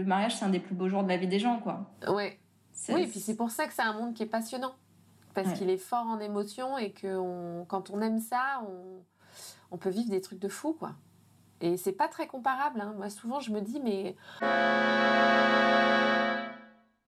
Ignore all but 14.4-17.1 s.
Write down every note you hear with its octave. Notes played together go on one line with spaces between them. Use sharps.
C#3 F3 A3 B3 E4 F#4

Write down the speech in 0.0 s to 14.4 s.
mariage c'est un des plus beaux jours de la vie des gens quoi. Ouais. Oui, et puis c'est pour ça que c'est un monde qui est passionnant parce qu'il est fort en émotion et que on, quand on aime ça, on, on peut vivre des trucs de fou quoi. Et c'est pas très comparable. Hein. Moi souvent je me dis mais